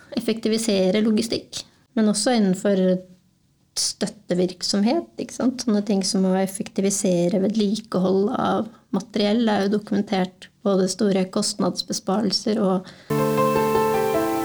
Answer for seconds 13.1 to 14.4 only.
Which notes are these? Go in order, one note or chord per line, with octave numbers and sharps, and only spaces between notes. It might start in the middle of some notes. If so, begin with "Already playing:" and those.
Already playing: D3 A3 A4
C5
C5 C6
A4 A5
A4 A5
G4 G5
E4 E5